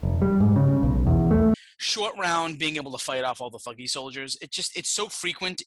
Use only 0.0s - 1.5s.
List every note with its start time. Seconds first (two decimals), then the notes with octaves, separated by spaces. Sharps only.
0.03 F1
0.22 G3
0.40 G#2
0.56 C#3
0.83 B1
1.07 E2
1.31 A3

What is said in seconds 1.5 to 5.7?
Short round, being able to fight off all the Thuggee soldiers. It just it's so frequent.